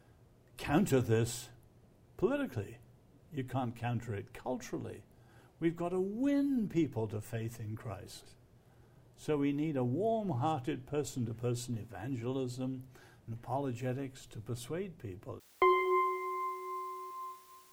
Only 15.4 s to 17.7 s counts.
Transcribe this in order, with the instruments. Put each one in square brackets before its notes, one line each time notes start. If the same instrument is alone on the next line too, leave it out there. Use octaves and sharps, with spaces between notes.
[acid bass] F#4 [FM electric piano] C6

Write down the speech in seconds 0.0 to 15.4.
counter this politically, you can't counter it culturally. We've got to win people to faith in Christ. So we need a warm hearted person to person evangelism and apologetics to persuade people.